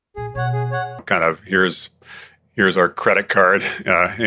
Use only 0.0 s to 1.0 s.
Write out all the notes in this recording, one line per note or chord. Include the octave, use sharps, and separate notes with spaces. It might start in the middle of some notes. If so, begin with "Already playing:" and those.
A#2 G#4
B2 C#5 F#5
G#4
C#5 F#5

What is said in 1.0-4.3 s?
kind of here's here's our credit card. Uh, you